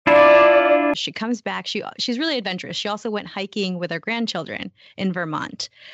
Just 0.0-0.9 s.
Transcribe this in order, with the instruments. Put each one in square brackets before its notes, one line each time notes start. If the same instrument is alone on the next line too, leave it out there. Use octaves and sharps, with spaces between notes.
[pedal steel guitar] D4 E4 F4 [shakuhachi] D5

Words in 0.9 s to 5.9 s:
She comes back. She she's really adventurous. She also went hiking with her grandchildren in Vermont.